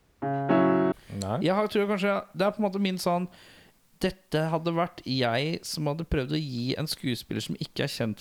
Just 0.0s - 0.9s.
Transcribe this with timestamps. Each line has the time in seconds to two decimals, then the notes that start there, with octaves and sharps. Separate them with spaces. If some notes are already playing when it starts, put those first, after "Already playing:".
0.22 C#3
0.49 F#3 C#4 E4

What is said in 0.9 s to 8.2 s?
Nei. Jeg har, tror kanskje Det er på en måte min sånn Dette hadde vært jeg som hadde prøvd å gi en skuespiller som ikke er kjent